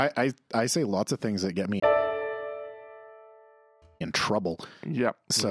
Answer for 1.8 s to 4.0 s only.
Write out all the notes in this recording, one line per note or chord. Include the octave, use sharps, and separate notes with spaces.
A4 D5 E5